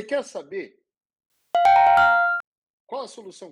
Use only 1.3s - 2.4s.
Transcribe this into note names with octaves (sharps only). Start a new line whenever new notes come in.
F5
G5
A#5
F5
F6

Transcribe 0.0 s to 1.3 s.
quer saber